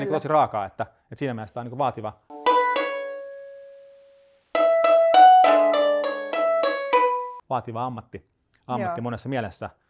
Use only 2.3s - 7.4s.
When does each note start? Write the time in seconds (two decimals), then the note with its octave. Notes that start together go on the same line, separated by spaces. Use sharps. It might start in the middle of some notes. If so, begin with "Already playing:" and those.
Already playing: D3
2.46 B4
2.76 C#5
4.55 E5
4.84 E5
5.14 F#5
5.44 D3 G#3 D4 E5
5.73 D5
6.04 C#5
6.33 E5
6.63 C#5
6.93 B4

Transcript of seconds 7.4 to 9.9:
vaativa ammatti, ammatti monessa mielessä.